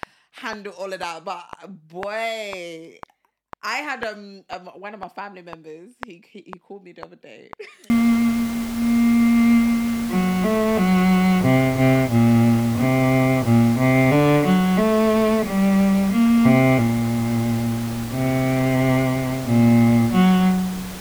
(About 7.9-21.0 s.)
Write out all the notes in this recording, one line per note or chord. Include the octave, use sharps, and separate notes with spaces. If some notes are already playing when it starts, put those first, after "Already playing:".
Already playing: A#3
A#3
F#3
A3
F#3
C3
C3
A#2
C3
A#2
C3
D3
F#3
A3
G3
A#3
C3
A#2
C3
A#2
F#3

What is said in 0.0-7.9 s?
handle all of that, but boy, I had um, um one of my family members. He, he he called me the other day,